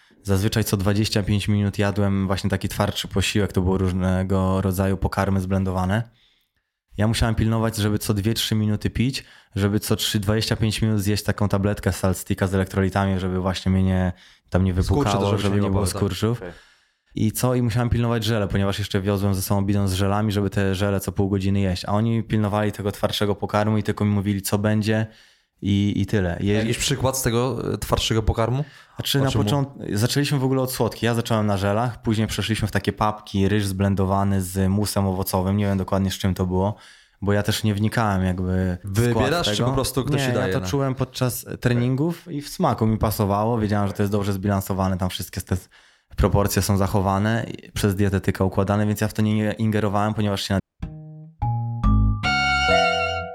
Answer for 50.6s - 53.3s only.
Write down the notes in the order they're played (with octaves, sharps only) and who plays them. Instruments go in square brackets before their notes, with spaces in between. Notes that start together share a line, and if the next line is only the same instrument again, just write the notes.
[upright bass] D#3
[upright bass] A#2 [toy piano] G#5
[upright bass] G#1 [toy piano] D6
[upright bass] C#2 [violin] F#5 F6
[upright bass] F2 [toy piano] B4 E5 F5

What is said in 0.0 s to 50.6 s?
Zazwyczaj co 25 minut jadłem właśnie taki twardszy posiłek, to było różnego rodzaju pokarmy zblendowane. Ja musiałem pilnować, żeby co 2-3 minuty pić, żeby co 3-25 minut zjeść taką tabletkę salstika z elektrolitami, żeby właśnie mnie nie, tam nie wypukało, Skurczy żeby nie było tak. skurczów. I co? I musiałem pilnować żele, ponieważ jeszcze wiozłem ze sobą bidon z żelami, żeby te żele co pół godziny jeść. A oni pilnowali tego twardszego pokarmu i tylko mi mówili, co będzie i, i tyle. Je, Jakiś przykład z tego e, twardszego pokarmu? znaczy na początku zaczęliśmy w ogóle od słodki. Ja zacząłem na żelach, później przeszliśmy w takie papki, ryż zblendowany z musem owocowym. Nie wiem dokładnie z czym to było, bo ja też nie wnikałem jakby w Wybierasz, tego. czy po prostu ktoś nie, ci daje, Ja to no? czułem podczas treningów i w smaku mi pasowało. Wiedziałem, że to jest dobrze zbilansowane, tam wszystkie te proporcje są zachowane, przez dietetyka układane, więc ja w to nie ingerowałem, ponieważ się na